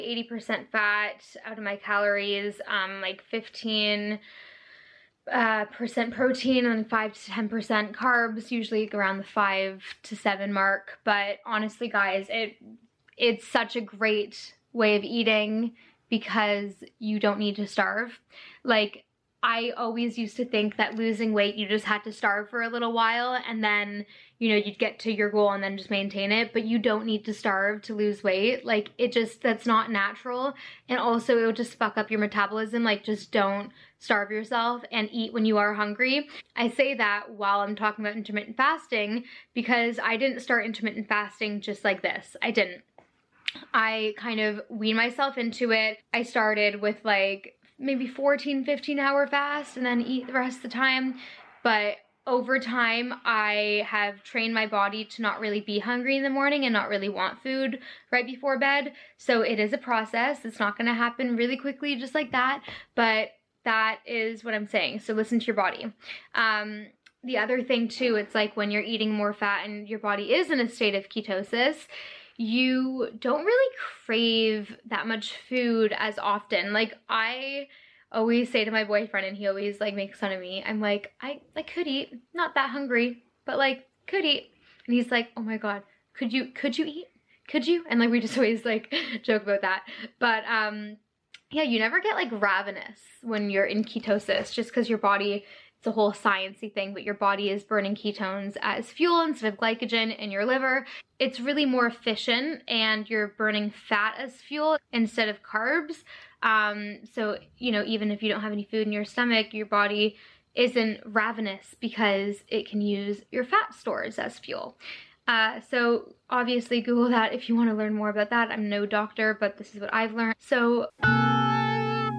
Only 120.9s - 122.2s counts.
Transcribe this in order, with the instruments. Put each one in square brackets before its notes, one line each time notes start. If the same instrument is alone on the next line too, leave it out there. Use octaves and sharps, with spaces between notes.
[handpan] C3 A#3 [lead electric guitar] A4 [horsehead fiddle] G#5 [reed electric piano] F#6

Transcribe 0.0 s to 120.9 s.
80% fat out of my calories, um, like 15 uh, percent protein and 5 to 10% carbs, usually around the 5 to 7 mark. But honestly, guys, it it's such a great way of eating because you don't need to starve. Like, I always used to think that losing weight, you just had to starve for a little while and then, you know, you'd get to your goal and then just maintain it. But you don't need to starve to lose weight. Like, it just, that's not natural. And also, it will just fuck up your metabolism. Like, just don't starve yourself and eat when you are hungry. I say that while I'm talking about intermittent fasting because I didn't start intermittent fasting just like this. I didn't. I kind of weaned myself into it. I started with like maybe 14, 15 hour fast and then eat the rest of the time. But over time, I have trained my body to not really be hungry in the morning and not really want food right before bed. So it is a process. It's not gonna happen really quickly just like that, but that is what I'm saying. So listen to your body. Um, the other thing too, it's like when you're eating more fat and your body is in a state of ketosis, you don't really crave that much food as often. Like I always say to my boyfriend and he always like makes fun of me. I'm like, I, I could eat, not that hungry, but like could eat. And he's like, oh my God, could you, could you eat? Could you? And like we just always like joke about that. But um yeah, you never get like ravenous when you're in ketosis just because your body it's a whole sciencey thing, but your body is burning ketones as fuel instead of glycogen in your liver. It's really more efficient and you're burning fat as fuel instead of carbs. Um, so, you know, even if you don't have any food in your stomach, your body isn't ravenous because it can use your fat stores as fuel. Uh, so obviously Google that if you want to learn more about that. I'm no doctor, but this is what I've learned. So